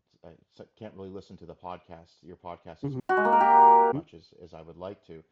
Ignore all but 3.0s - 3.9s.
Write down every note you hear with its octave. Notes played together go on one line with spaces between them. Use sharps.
F#4
G#3
A#3
A#4
G4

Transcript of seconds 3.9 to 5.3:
much as as I would like to.